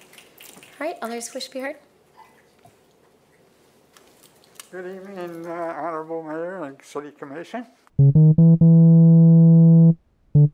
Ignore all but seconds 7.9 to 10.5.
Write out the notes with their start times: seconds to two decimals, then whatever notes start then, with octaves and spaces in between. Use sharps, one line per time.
7.99 C#3
8.15 D#3
8.38 E3
8.61 E3
10.35 D3